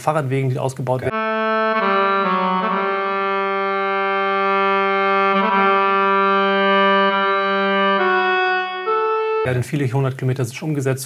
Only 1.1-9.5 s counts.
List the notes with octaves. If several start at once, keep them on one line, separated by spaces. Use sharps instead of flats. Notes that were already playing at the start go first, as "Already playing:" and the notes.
Already playing: A3
A3
G3
F#3
A3
G3
G3
A3
G3
G3
F#4
A4